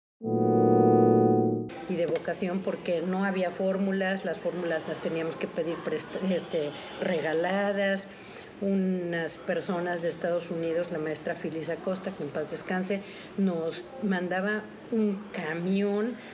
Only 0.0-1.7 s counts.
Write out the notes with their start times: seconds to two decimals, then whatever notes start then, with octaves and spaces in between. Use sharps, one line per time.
0.23 A#2 D#3 F#3 A3 B3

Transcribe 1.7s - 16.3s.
y de vocación, porque no había fórmulas, las fórmulas las teníamos que pedir este, regaladas, unas personas de Estados Unidos, la maestra Feliz Acosta, que en paz descanse, nos mandaba un camión